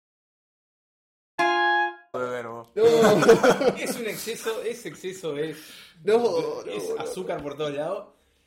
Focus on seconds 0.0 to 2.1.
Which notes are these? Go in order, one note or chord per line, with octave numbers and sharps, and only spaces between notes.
F4 G#5